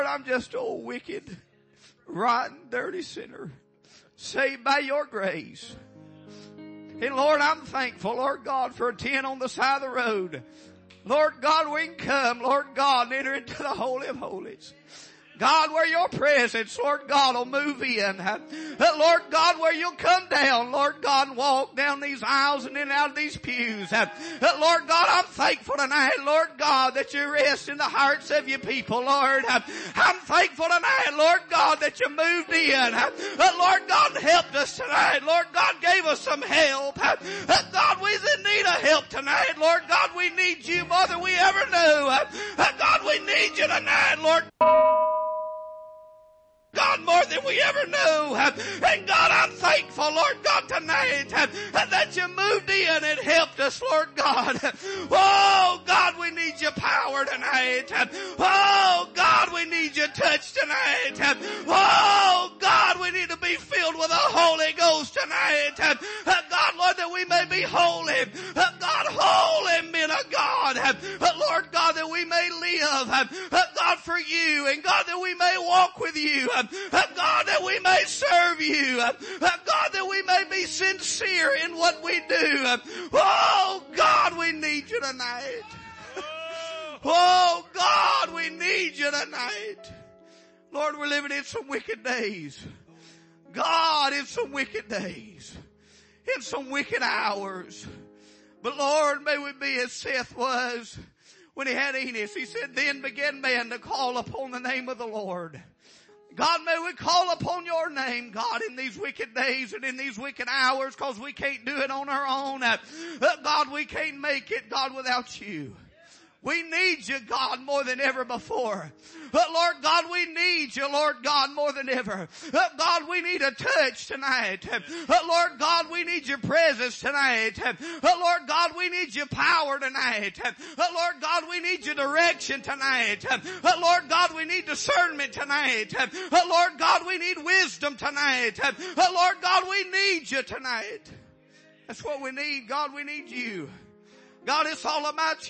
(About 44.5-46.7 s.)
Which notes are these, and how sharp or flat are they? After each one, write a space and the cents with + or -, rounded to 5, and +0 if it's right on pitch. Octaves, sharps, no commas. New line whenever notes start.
D#5 +15 B5 +0 D#6 -35